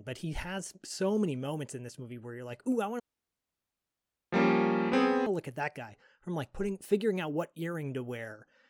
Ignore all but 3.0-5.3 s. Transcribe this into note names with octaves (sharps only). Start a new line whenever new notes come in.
F3 G3 A#3 C#4
B3 C4 G#4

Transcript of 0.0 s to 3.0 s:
But he has so many moments in this movie where you're like, "Ooh, I want